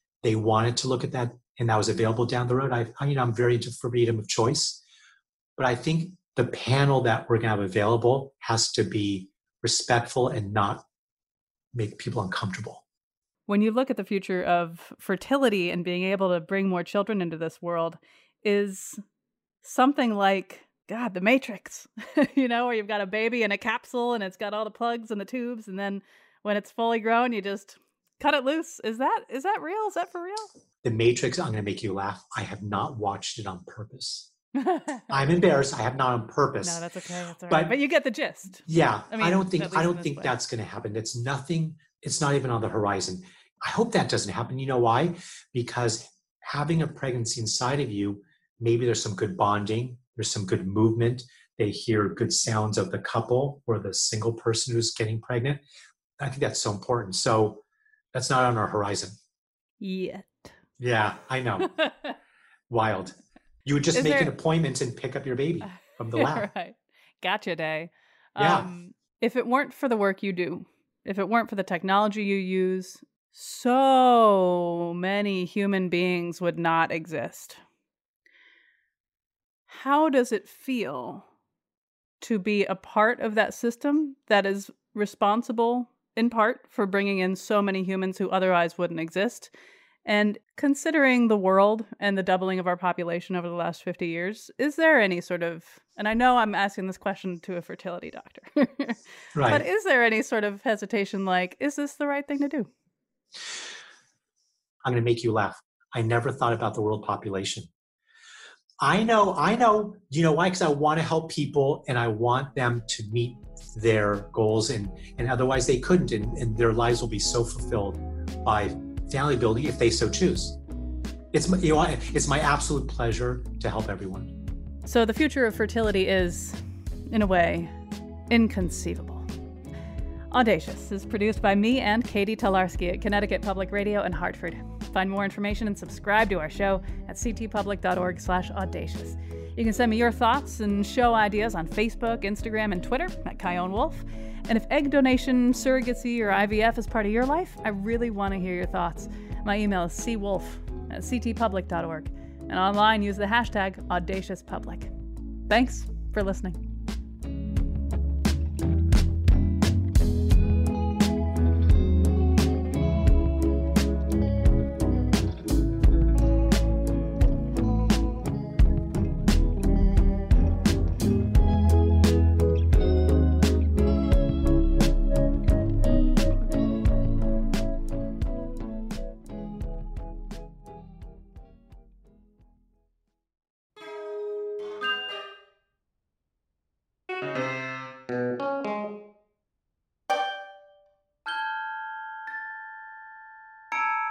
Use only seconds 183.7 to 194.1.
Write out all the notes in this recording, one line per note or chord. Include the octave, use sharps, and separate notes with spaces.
D#4 G#4
G2
B3 D#6 G6 F7
G4 D5 D#5
F#4
C#3 D#4
C3 C5
B2
C#4
G#3
D5 G5
A5 F6 G6 G#6 G7
A6
A5 A#5 E6 G#6 C#7 D7